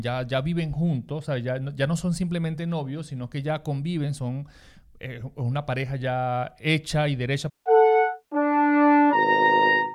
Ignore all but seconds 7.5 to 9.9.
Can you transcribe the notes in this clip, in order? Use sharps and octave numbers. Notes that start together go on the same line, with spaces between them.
A4 F#5
D4
G#1 B2 A#5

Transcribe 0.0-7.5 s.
ya, ya viven juntos, o sea, ya, ya no son simplemente novios, sino que ya conviven, son eh, una pareja ya hecha y derecha,